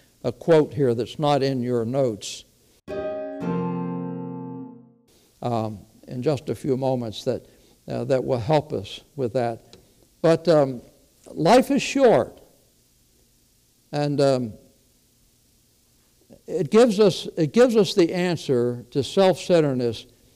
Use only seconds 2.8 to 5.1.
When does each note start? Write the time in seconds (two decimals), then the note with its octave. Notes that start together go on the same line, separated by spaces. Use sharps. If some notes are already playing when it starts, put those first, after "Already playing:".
2.88 C#4 G4 D#5
3.40 C3 F3 A#3 C4 A4